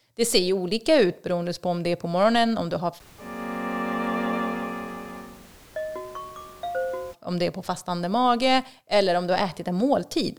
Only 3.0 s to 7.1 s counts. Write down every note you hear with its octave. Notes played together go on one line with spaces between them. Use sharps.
F#3 A#3 C4 G#4 D5
D#5
F#4
C#6
D6
F5
C5
F#4